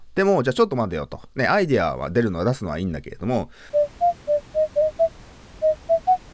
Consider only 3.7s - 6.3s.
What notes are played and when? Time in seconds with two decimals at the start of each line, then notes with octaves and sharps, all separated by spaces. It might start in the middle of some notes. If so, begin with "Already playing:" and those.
3.74 D5
4.01 F5
4.28 D5
4.55 D#5
4.76 D5
4.81 D#5
4.99 E5
5.62 D#5
5.89 E5
6.07 F#5